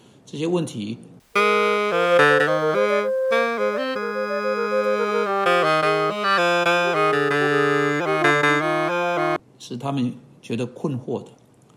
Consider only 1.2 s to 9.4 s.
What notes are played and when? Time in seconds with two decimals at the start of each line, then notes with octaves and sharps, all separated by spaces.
1.35 G#3 A#4
1.92 F3 A#4
2.10 C5
2.19 D3
2.29 C5
2.40 D3
2.47 D#3 C5
2.61 A#4
2.75 G#3 C5
2.89 D5
3.03 C5
3.32 A#3
3.58 G#3 C5
3.73 D5
3.78 C4
3.87 C5
3.96 G#3
4.01 A#4
4.14 C5
4.29 D5
4.43 C5
4.56 A#4
4.71 C5
4.84 C5
4.98 A#4
5.07 G#4
5.13 A#4
5.26 G3 G4
5.46 F3
5.63 D#3
5.82 D#3 G#4
6.10 G#3
6.24 G3
6.38 F3
6.66 F3
6.76 F4
6.85 G4
6.94 D#3 G#4
7.13 D3
7.31 D3
7.40 G4
7.50 G#4
8.01 F3
8.06 D#3 G4
8.20 D3 F4
8.33 D4
8.43 D3 D#4
8.61 D#3 F4
8.89 F3
9.18 D#3